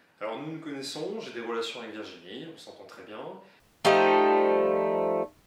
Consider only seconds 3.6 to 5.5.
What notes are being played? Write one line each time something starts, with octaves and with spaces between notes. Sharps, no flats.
F3 G3 A3 D#4